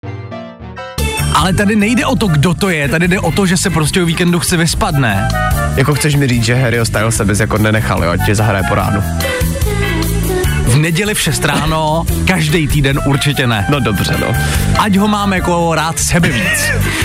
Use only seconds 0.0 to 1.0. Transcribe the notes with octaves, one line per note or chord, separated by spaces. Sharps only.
G2 A#2 G4 C7
F3 A#3 D5 E5
D#2 A#2 F#3
C5 F#5 B5 E6 G6 A#6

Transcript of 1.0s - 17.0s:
Ale tady nejde o to, kdo to je, tady jde o to, že se prostě o víkendu chci vyspat, ne? Jako chceš mi říct, že Harry Styles se bys jako nenechal, jo, ať tě zahraje po ránu. V neděli v 6 ráno, každý týden určitě ne. No dobře, no. Ať ho máme jako rád sebe víc.